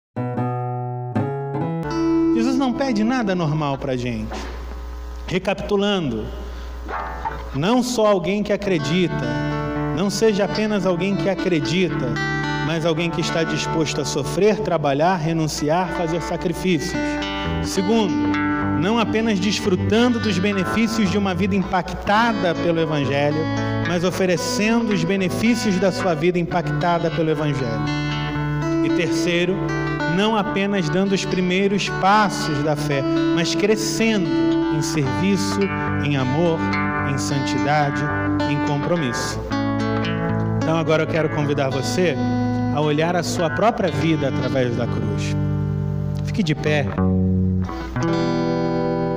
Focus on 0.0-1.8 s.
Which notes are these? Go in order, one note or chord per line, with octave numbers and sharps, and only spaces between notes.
B2
B2
B2
C#3
D3
E3